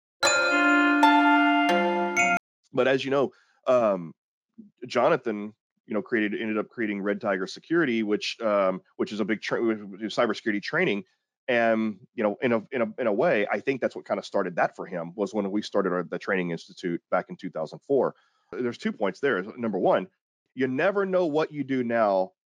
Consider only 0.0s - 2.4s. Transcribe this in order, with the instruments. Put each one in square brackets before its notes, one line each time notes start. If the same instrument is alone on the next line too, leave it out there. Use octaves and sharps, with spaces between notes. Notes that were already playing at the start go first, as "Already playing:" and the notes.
[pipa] C#4 D5 [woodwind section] F4 C5 [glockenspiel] F6 D#7
[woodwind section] D4 [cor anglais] F4
[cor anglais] F5 [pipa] A5
[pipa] F3 [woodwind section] G3
[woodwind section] F#3 C4 [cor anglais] F5 [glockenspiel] C#7 D#7